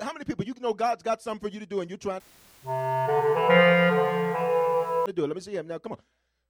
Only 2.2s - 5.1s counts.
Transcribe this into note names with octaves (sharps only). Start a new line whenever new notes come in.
C3
D3
D3
E3
F3
D3
E3
E3